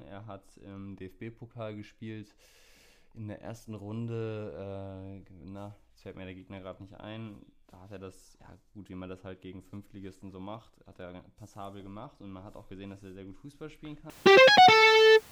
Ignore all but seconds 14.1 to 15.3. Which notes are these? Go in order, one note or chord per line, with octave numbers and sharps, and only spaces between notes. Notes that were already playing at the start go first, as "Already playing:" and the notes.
G4
C5
G#5
F#5
A4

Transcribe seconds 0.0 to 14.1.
Er hat im DFB-Pokal gespielt in der ersten Runde, äh, na, jetzt fällt mir der Gegner gerade nicht ein, da hat er das, ja gut, wie man das halt gegen Fünftligisten so macht, hat er passabel gemacht und man hat auch gesehen, dass er sehr gut Fußball spielen kann.